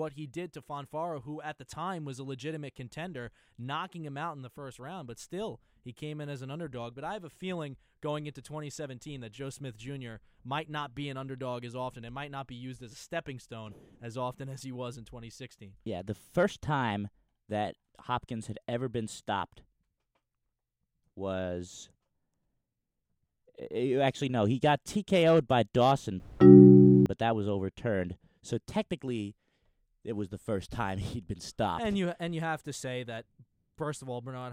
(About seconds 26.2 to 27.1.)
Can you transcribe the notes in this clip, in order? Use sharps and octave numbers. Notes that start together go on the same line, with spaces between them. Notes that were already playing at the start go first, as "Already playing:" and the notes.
C3 G3 D4 F#4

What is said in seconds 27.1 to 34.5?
but that was overturned. So technically, it was the first time he'd been stopped. And you and you have to say that first of all, Bernard